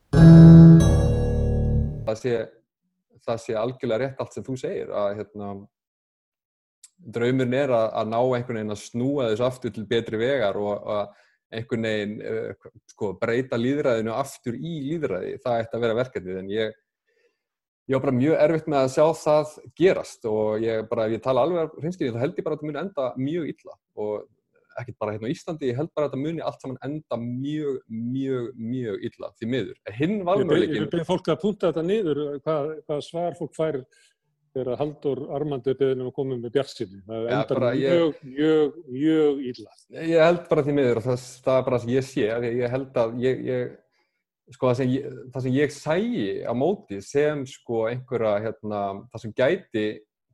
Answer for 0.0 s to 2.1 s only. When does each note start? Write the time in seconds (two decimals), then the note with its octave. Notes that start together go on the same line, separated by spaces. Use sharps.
0.13 E1 G#2 C#3 E3
0.80 D1 C#5